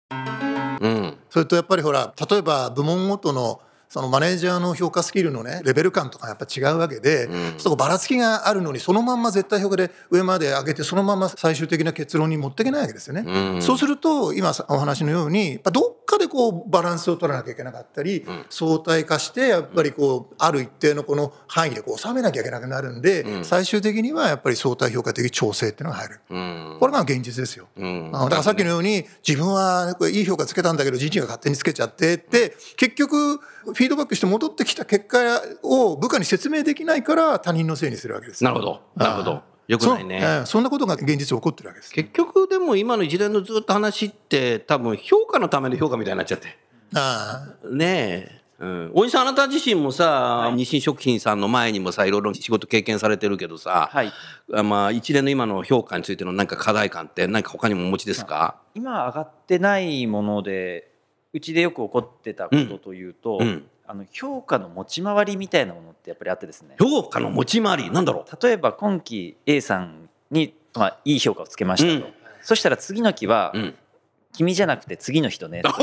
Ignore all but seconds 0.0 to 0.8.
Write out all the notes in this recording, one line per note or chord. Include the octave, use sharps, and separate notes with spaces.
C3
A3
C#4
C3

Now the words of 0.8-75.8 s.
うんそれとやっぱりほら例えば部門ごとのそのマネージャーの評価スキルのねレベル感とかやっぱ違うわけで、そこばらつきがあるのにそのまんま絶対評価で上まで上げてそのまま最終的な結論に持っていけないわけですよね。うん。そうすると今お話のようにどっかでこうバランスを取らなきゃいけなかったり、相対化してやっぱりこうある一定のこの範囲でこう収めなきゃいけなくなるんで、最終的にはやっぱり相対評価的調整っていうのが入る。うん。これが現実ですよ。だからさっきのように自分はこれいい評価つけたんだけど人事が勝手につけちゃってって結局フィードバックして戻ってきた結果を部下に説明できないから他人のせいにするわけです。なるほど。なるほど。よくないね。そ,、ええそんなことが現実起こってるわけです。結局でも今の一連のずっと話って多分評価のための評価みたいになっちゃって。あねえ。うん、大西さんあなた自身もさ、日清食品さんの前にもさいろいろ仕事経験されてるけどさ、はい。あまあ、一連の今の評価についての何か課題感って何か他にもお持ちですか、今上がってないものでうちでよく起こってたことというと、うん、あの評価の持ち回りみたいなものってやっぱりあってですね。評価の持ち回りなんだろ例えば今期 A さんに、まあ、いい評価をつけましたと、うん。そしたら次の期は、う、うん、君じゃなくて次の人ね